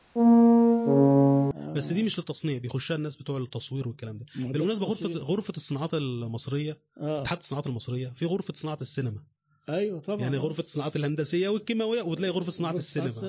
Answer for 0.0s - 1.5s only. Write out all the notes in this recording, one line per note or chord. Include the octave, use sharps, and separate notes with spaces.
A#3
C#3